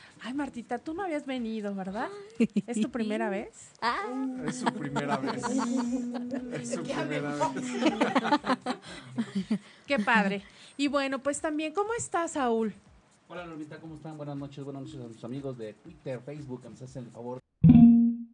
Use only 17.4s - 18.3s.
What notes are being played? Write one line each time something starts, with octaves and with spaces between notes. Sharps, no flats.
E3
B3
A#3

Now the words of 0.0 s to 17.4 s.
Ay, Martita, tú no habías venido, ¿verdad? ¿Es tu primera vez? Ah, Es su primera vez. es su primera vez. Qué padre. Y bueno, pues también, ¿cómo estás, Saúl? Hola Normita, ¿cómo están? Buenas noches, buenas noches a nuestros amigos de Twitter, Facebook, que nos hacen el favor